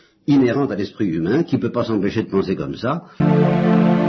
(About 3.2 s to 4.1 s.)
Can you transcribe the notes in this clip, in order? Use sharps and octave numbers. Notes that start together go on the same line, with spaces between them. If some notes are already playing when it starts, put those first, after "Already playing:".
Already playing: D3 F3 A3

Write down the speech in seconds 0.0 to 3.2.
inhérente à l'esprit humain, qui ne peut pas s'empêcher de penser comme ça,